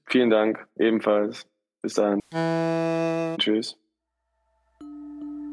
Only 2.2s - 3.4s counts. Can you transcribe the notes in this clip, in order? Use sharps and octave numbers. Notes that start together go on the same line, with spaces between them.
E3